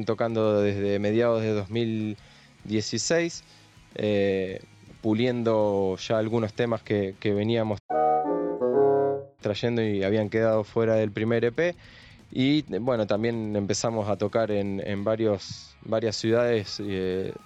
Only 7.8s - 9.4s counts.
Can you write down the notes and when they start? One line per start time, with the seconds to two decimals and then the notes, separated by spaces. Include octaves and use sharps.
7.90 D#2 D#5 F#5
8.25 E2 F3 D4
8.60 B2
8.73 G#2 C#3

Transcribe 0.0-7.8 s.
tocando desde mediados de 2016 eh, puliendo ya algunos temas que, que veníamos